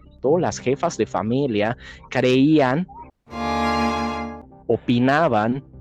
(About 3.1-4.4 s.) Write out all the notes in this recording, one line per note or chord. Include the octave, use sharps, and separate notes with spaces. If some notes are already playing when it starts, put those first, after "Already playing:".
D#2 D3 F4 G#5